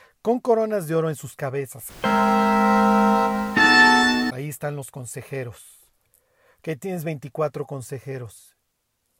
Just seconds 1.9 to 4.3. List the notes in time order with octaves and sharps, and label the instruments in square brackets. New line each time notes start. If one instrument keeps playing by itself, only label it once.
[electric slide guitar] G#3 C5 [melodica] C4 A#4 E5
[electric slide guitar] B3 D#4 G#4 [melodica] F#4 A4 [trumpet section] A5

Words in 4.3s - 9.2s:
Ahí están los consejeros. Que tienes veinticuatro consejeros.